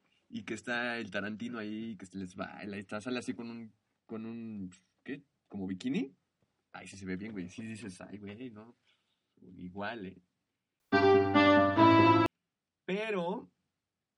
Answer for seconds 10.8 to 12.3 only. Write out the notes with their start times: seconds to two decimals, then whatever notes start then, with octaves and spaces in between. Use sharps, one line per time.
10.92 G2 G4
11.14 G2
11.35 G2 D4
11.57 G2
11.77 A1 E4
11.99 F3